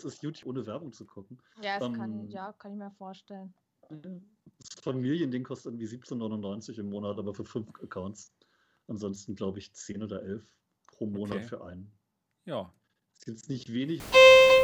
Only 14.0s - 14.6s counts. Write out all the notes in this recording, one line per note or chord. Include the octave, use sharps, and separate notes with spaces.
C5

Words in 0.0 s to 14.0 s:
ist, YouTube ohne Werbung zu gucken? Ja, das ähm, kann, ja, kann ich mir vorstellen. Das Familiending kostet irgendwie 17,99 im Monat, aber für fünf Accounts. Ansonsten glaube ich 10 oder 11 pro Monat okay. für einen. Ja. Ist jetzt nicht wenig,